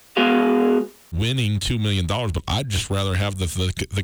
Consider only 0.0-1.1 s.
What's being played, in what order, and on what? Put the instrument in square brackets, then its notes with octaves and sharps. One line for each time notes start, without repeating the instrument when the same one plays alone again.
[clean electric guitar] G#3 B3 F#4 G#4 F5